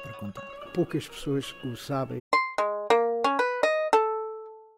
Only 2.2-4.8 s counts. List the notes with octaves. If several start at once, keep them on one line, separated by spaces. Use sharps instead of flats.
C6
G#3
A#3
C#4
B4
D#5
A4